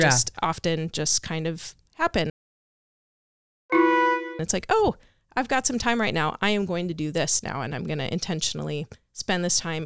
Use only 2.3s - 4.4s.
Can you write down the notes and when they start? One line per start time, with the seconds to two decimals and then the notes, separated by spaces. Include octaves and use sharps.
3.72 E4 F4 B4